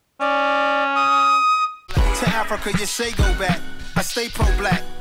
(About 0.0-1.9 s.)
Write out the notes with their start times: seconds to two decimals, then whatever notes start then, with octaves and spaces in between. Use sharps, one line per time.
0.21 C#4 D5
0.96 D#6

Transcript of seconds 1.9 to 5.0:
To Africa, you say go back. I stay pro black,